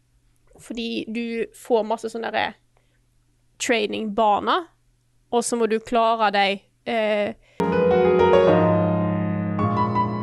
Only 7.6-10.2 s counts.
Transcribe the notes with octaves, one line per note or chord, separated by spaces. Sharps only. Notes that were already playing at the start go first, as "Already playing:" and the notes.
Already playing: F#2 F3 G#3 G#4 A#4
B4
F#4
G#4
A#4
C#5
G#2 F3 G#3 D#5
A#2 G#3 C#6
B5
B5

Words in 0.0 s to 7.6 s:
Fordi du får masse sånne derre training-baner, og så må du klare deg eh,